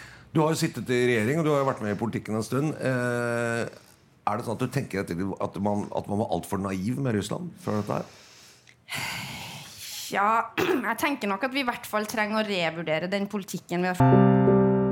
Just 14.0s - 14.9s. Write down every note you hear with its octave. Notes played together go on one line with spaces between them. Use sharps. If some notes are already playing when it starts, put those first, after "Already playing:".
Already playing: C3 F5 A5
G3
G3